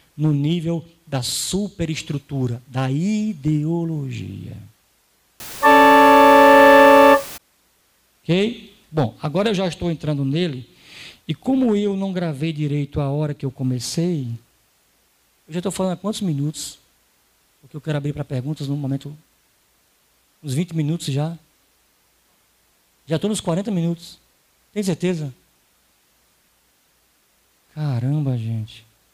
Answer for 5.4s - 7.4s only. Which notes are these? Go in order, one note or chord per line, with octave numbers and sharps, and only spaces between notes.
C#4 A4 C#5 D5 A5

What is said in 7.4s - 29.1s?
Ok? Bom, agora eu já estou entrando nele, e como eu não gravei direito a hora que eu comecei, eu já estou falando há quantos minutos? Porque eu quero abrir para perguntas no momento. Uns 20 minutos já. Já estou nos 40 minutos. Tem certeza? Caramba, gente.